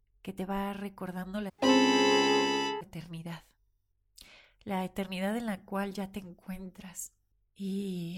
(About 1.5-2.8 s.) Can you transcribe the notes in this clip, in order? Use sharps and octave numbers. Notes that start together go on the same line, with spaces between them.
C#2 C4 G#4 A4 B5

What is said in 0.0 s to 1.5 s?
que te va recordando la